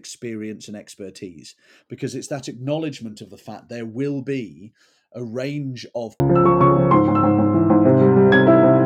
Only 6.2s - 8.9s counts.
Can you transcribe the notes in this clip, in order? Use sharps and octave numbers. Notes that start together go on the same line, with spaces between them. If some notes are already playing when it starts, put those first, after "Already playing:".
Already playing: C#2 C#3
F3
E6
F3 C#6
C#3 C#6
F3
G#2 C6
G#2
E6
G#2
G#2
E3
G#2
C3
G3
G3
C3 G#6
E4
C3